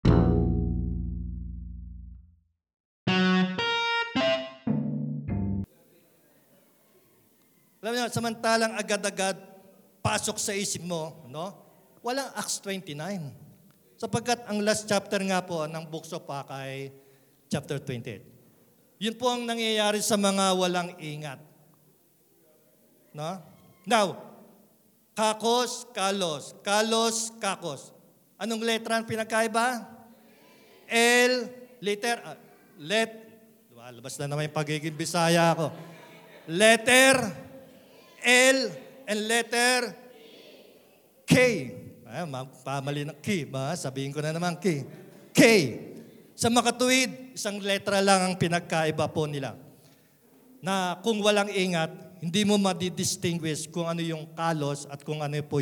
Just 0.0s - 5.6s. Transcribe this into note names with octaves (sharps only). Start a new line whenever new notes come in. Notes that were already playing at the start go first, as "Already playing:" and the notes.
A#1 E2
F#3
A#4
C4 E5
D3 G#3 A3 B3
D1 A1 G2 A#3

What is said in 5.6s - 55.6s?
Alam niyo, samantalang agad-agad pasok sa isip mo, no? Walang Acts 29. Sapagkat ang last chapter nga po ng Books of Acts ay chapter 28. Yun po ang nangyayari sa mga walang ingat. No? Now, kakos, kalos. Kalos, kakos. Anong letra ang pinagkaiba? L, letter, uh, let, lumabas na naman yung pagiging bisaya ko. Letter, L and letter K. Ay, pamali ng K ba? Sabihin ko na naman K. K. Sa makatuwid, isang letra lang ang pinagkaiba po nila. Na kung walang ingat, hindi mo madidistinguish kung ano yung kalos at kung ano po